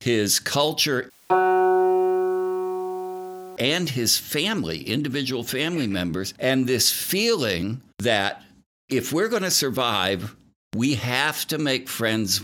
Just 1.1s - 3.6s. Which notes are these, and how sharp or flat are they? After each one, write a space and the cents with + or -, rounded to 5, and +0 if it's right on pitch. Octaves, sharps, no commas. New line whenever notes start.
F#3 +0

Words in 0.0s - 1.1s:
his culture